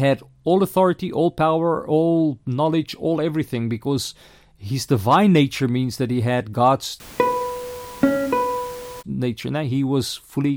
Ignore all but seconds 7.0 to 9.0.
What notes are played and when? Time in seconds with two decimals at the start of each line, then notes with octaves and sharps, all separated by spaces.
7.20 B4
8.03 C#4
8.32 B4